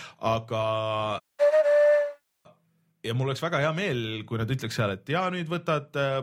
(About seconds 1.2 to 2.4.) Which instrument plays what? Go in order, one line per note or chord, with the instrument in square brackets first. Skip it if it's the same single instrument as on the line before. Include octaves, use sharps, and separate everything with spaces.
[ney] D5
D#5
D5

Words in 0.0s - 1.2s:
aga